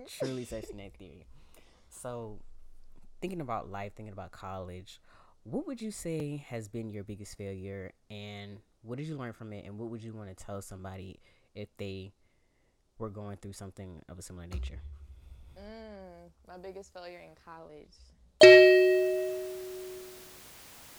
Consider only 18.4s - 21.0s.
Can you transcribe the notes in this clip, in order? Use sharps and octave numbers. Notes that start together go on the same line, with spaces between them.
F#4 D#5